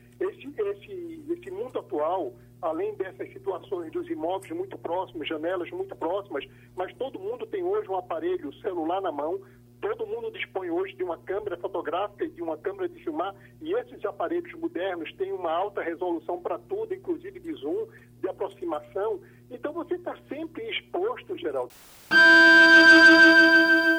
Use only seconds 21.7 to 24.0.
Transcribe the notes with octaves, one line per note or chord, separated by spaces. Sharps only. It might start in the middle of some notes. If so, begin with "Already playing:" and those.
E4 G6